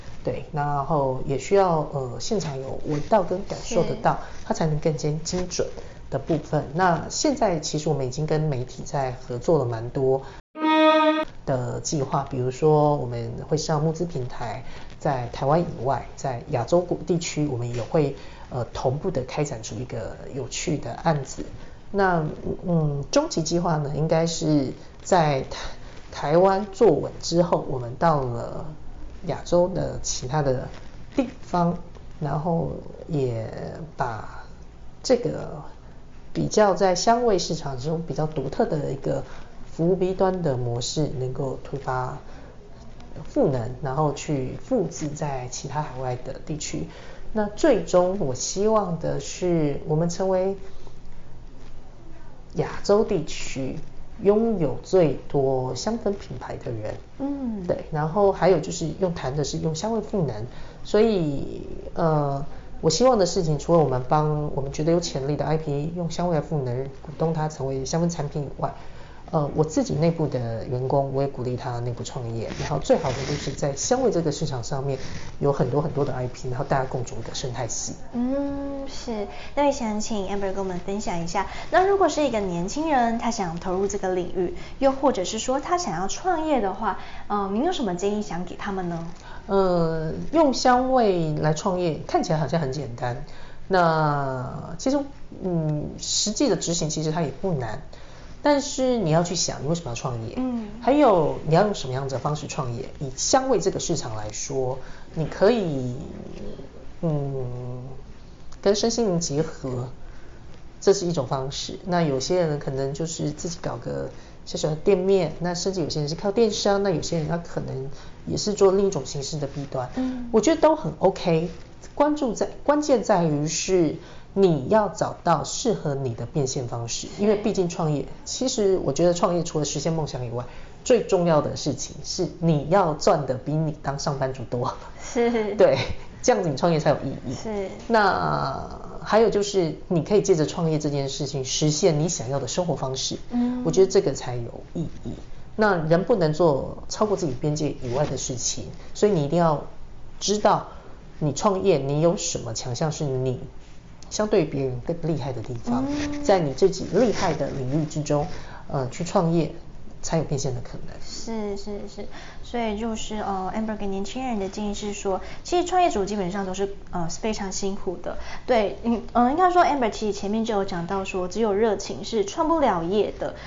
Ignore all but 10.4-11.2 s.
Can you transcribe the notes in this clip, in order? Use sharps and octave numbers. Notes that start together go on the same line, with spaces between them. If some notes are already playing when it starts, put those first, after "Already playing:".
D#4